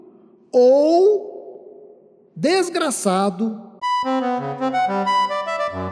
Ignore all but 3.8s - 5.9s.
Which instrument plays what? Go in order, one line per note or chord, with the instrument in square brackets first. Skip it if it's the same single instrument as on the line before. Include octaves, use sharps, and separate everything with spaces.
[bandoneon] B5
C4
B3
C#3
C4
F#5
G3
B5
D5
E5
D5
F#2